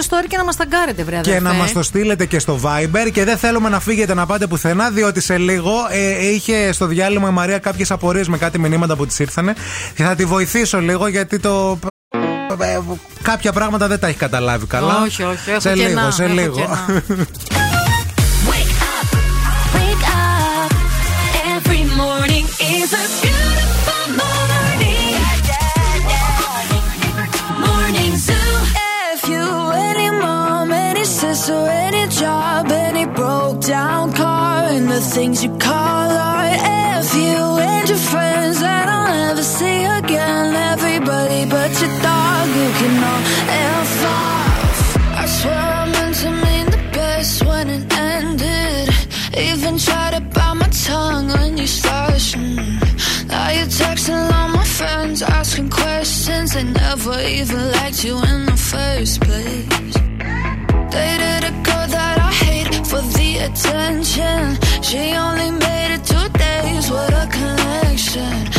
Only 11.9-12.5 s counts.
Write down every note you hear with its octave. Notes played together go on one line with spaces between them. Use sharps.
A#2 A#3 C#4
E3 E4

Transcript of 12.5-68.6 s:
ε, κάποια πράγματα δεν τα έχει καταλάβει καλά. Όχι, όχι, έχω σε κενά, λίγο, σε έχω λίγο. down car, and the things you call art. If you and your friends that I'll never see again, everybody but your dog, you can all F off. I swear I meant to mean the best when it ended. Even tried to bite my tongue when you started. Now you're texting all my friends, asking questions. They never even liked you in the first place. Dated a girl that I hate attention. She only made it two days. What a connection.